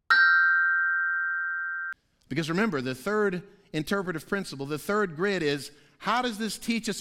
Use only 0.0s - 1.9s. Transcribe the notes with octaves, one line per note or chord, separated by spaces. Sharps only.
E6 F6 G6 A#6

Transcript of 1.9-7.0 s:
Because remember, the third interpretive principle, the third grid is how does this teach us